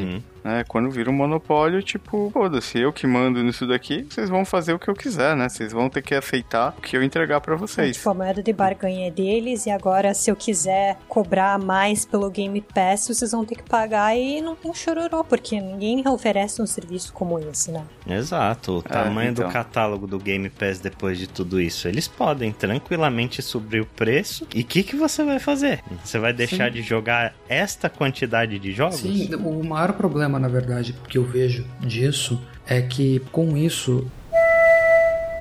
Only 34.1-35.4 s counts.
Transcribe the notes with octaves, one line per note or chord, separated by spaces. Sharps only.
E5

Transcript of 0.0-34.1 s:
Uhum. Né? Quando vira um monopólio, tipo, foda-se, eu que mando nisso daqui, vocês vão fazer o que eu quiser, né? Vocês vão ter que aceitar o que eu entregar para vocês. tipo, a moeda de barganha é deles e agora se eu quiser cobrar mais pelo Game Pass, vocês vão ter que pagar e não tem chororô, porque ninguém oferece um serviço como esse, né? Exato. O é, tamanho então. do catálogo do Game Pass depois de tudo isso, eles podem tranquilamente subir o preço. E o que, que você vai fazer? Você vai deixar Sim. de jogar esta quantidade de jogos? Sim, o maior problema problema, na verdade, que eu vejo disso é que com isso